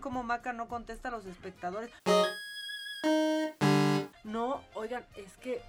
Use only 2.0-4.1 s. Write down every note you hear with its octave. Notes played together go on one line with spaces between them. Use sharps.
F#3 G#4 D#5
G#6
D#4
D3 G3 G#5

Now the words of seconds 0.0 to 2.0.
cómo Maca no contesta a los espectadores?